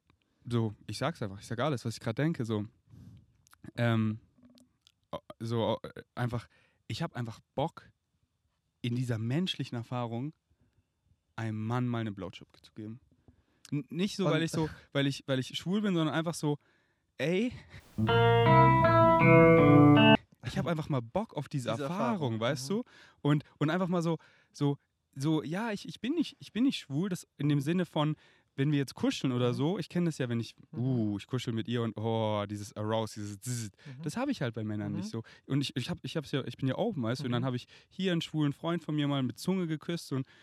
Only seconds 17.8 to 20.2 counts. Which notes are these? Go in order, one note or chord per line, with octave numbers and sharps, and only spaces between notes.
A2
A#1 A#2 A#3
C2 C3 E4
A2
A#1 A#2 E4
A#1 A#2
C2 C3 E3
A#1 A#2
A#1 A#2 D3
A3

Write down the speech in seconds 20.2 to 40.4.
ich habe einfach mal Bock auf diese, Diese Erfahrung, Erfahrung, weißt mhm. du? Und, und einfach mal so, so, so, ja, ich, ich bin nicht, ich bin nicht schwul, das in dem Sinne von, wenn wir jetzt kuscheln oder Mhm. so, ich kenne das ja, wenn ich, uh, ich kuschel mit ihr und oh, dieses Arouse, dieses Zzz, Mhm. das habe ich halt bei Männern Mhm. nicht so. Und ich, ich, hab, ich, hab's ja, ich bin ja open, weißt du, und dann Mhm. habe ich hier einen schwulen Freund von mir mal mit Zunge geküsst und